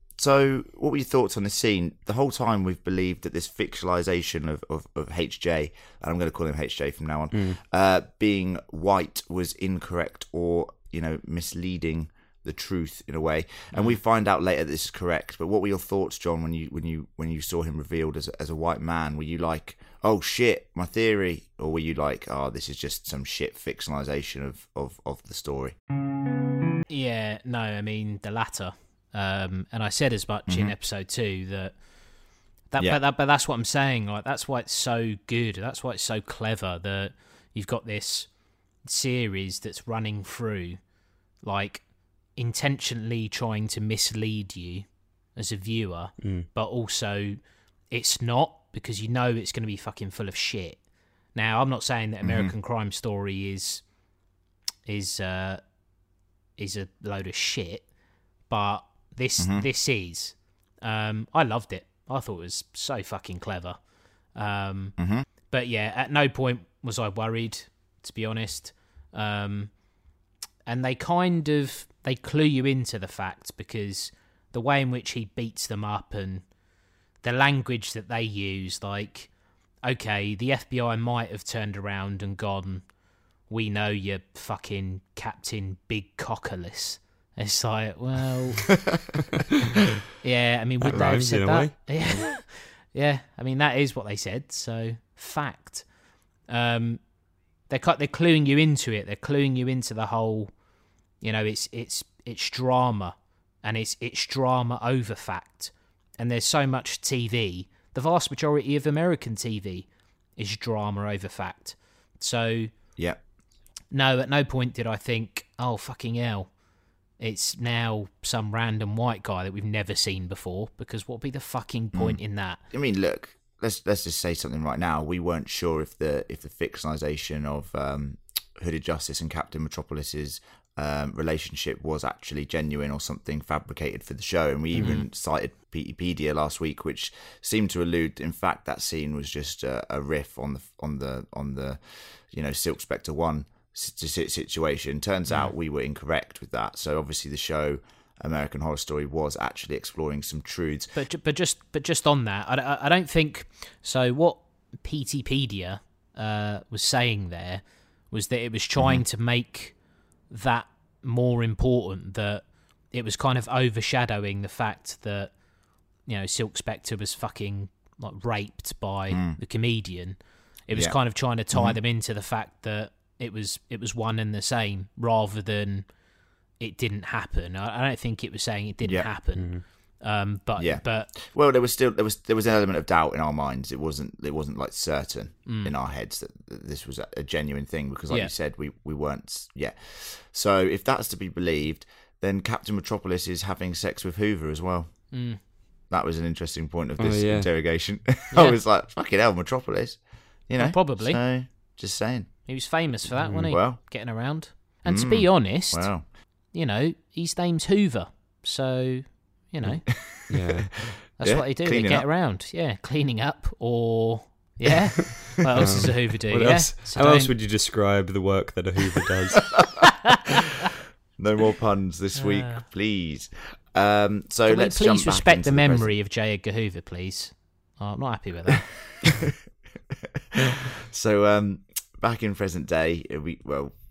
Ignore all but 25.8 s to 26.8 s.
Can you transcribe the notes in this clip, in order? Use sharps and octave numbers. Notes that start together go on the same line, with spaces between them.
C#3
B3
E3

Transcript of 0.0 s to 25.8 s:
so, what were your thoughts on this scene? The whole time we've believed that this fictionalization of, of, of HJ, and I'm going to call him HJ from now on, uh, being white was incorrect or, you know, misleading the truth in a way. And we find out later that this is correct. But what were your thoughts, John, when you when you when you saw him revealed as as a white man? Were you like, oh shit, my theory, or were you like, oh, this is just some shit fictionalization of of, of the story?